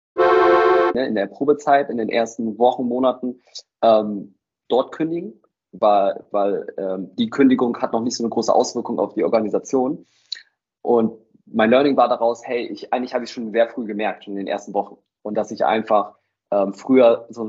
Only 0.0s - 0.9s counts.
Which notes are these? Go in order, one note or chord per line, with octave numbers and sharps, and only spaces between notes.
F4 F#4 A4 C5